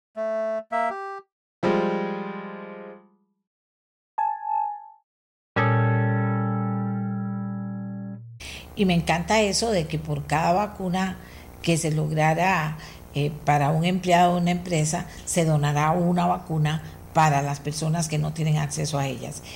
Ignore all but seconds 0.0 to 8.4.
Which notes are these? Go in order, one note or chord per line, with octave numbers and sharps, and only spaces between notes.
A3
A#3 E5
G4
F3 G3 G#3
G#5 A5
A#2 G3 C#4 A4 D#6